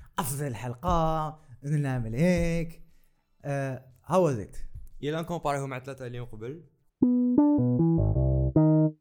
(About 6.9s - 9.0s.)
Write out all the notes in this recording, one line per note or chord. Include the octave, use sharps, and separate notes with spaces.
B3
D4
B2
E3
G#1
C2
D#3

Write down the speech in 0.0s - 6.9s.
أفضل حلقة نعمل هيك. آه how was it إلى نكومباريهم مع ثلاثة اللي من قبل.